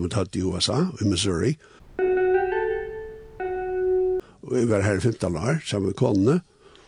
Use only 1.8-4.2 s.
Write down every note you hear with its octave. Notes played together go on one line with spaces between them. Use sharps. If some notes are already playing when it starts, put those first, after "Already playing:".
F#4
F#4
G4
A4
F#4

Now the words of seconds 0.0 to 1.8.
vi tatt i USA, i Missouri,